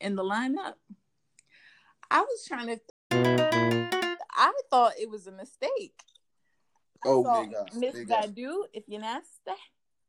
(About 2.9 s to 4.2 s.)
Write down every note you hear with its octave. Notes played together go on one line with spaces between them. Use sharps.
B2 F4
E4
D#4
A#2 E4
F4
F#4
F4